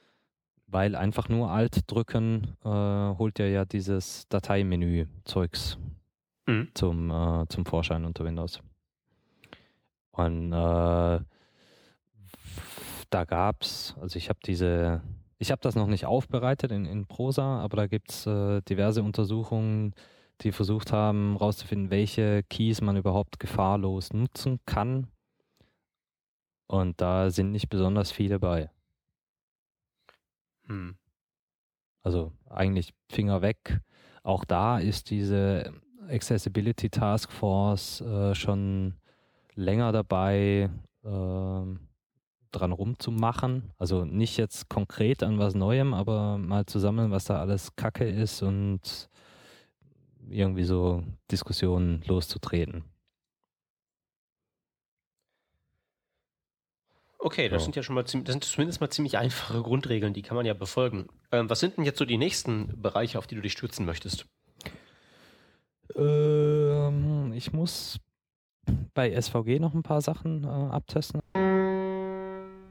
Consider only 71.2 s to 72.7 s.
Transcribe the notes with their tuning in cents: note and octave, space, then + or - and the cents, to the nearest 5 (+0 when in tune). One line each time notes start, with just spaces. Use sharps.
F#3 +45